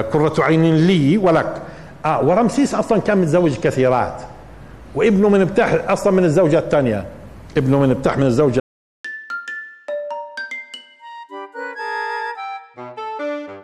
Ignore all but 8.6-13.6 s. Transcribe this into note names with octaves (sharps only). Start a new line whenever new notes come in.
A6
F6
A6
D5
A#5
G6
C7
F#7
A#5
D4 G4 B5
C#4 A#4 B4 F#6
G#4 A#4 A5 G#6
G5 E6
B2
A4
D4
G2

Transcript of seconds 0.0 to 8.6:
قرة عين لي ولك. آه ورمسيس أصلا كان متزوج كثيرات. وابنه من بتاح أصلا من الزوجة الثانية. ابنه من بتاح من الزوجة